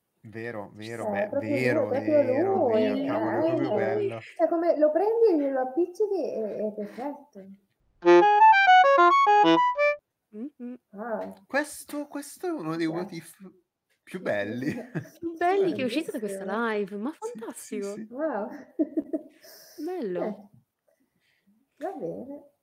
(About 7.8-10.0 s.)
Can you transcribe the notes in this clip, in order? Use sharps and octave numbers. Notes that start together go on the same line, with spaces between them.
F3
G#4
A5
G5
F#5
C#5
F4
C#6
G#4
E3
B5
D5